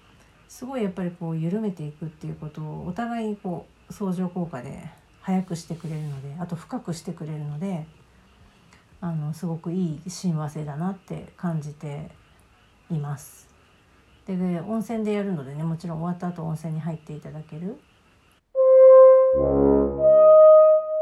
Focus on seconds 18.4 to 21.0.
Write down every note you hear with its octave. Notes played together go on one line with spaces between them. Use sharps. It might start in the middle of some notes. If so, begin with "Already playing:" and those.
C5
C#2
D#5